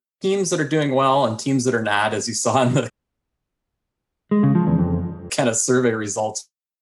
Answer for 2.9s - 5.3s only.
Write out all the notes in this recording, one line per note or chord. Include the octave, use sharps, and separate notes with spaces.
G#3
C#3
F3
E2
F2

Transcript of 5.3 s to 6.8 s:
kind of survey results